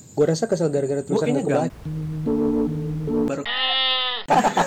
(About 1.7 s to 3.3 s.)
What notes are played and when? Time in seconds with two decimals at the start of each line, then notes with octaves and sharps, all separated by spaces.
1.85 D#3
2.26 A#3 D4 A4
2.67 D#3
3.07 A#3 D4 A4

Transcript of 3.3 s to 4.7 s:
gambar